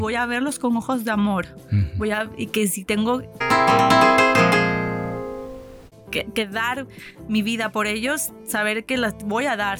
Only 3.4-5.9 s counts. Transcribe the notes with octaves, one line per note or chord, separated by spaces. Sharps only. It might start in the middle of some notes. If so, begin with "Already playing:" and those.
Already playing: C3 G#4 A#4
C4 E4
A#2 G3 C4
C4
C4 E4
G#4 C5
G#4 C5
A#2 F3 G#3 G#4 C5
G#4 C5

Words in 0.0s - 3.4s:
voy a verlos con ojos de amor. Mm. Voy a, y que si tengo